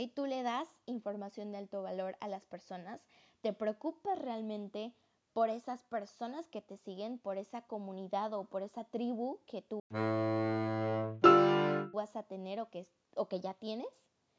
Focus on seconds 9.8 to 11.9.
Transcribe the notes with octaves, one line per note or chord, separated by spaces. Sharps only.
A2
D3 G3 F4 E6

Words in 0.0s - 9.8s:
Tú le das información de alto valor a las personas, te preocupas realmente por esas personas que te siguen, por esa comunidad o por esa tribu que tú